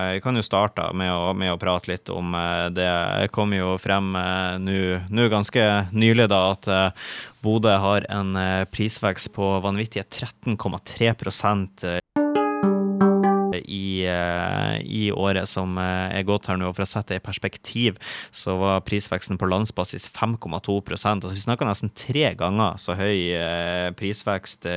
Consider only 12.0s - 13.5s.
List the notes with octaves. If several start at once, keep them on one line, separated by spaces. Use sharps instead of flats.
D4
G#4
G3
G3
G4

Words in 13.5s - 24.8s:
i, i året som er gått her nå. For å sette det i perspektiv, så var prisveksten på landsbasis 5,2% Altså Vi snakker nesten tre ganger så høy prisvekst